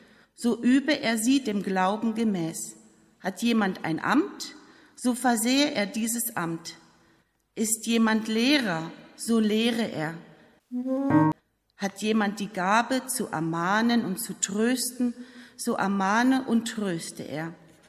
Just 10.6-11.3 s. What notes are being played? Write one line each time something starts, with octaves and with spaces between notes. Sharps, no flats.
B3
C4
C#4
D#3 D4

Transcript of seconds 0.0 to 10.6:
so übe er sie dem Glauben gemäß. Hat jemand ein Amt, so versehe er dieses Amt. Ist jemand Lehrer, so lehre er.